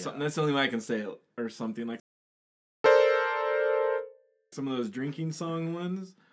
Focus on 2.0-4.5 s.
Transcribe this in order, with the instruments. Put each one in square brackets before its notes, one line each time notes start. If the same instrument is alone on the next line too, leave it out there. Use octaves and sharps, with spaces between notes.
[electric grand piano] A4 A#4 C5 D5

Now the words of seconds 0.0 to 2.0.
something. That's the only way I can say it. Or something like